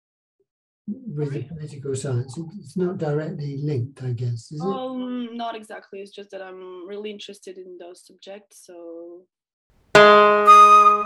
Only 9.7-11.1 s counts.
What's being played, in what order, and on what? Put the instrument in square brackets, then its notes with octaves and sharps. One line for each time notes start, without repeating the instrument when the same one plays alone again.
[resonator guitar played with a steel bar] G#3
[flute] D#6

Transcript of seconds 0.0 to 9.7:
with the political science? It's not directly linked, I guess, is it? Um, not exactly. It's just that I'm really interested in those subjects, so